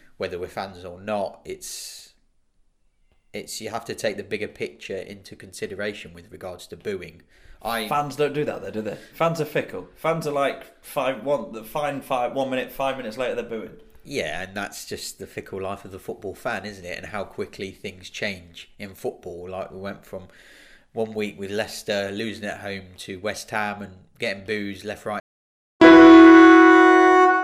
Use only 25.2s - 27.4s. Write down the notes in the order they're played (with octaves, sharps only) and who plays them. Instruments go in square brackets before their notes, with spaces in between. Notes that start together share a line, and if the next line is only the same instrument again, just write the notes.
[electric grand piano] E4 B4 [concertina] F#4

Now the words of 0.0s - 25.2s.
whether we're fans or not, it's it's you have to take the bigger picture into consideration with regards to booing. I Fans don't do that, though, do they? Fans are fickle. Fans are like five one. The fine five one minute, five minutes later they're booing. Yeah, and that's just the fickle life of the football fan, isn't it? And how quickly things change in football. Like we went from one week with Leicester losing at home to West Ham and getting boos left, right,